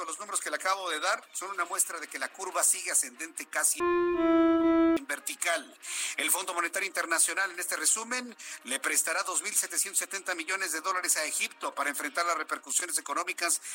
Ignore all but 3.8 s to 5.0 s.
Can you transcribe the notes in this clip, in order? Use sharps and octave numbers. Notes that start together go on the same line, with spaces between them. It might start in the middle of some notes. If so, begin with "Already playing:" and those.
Already playing: F4
E4
E4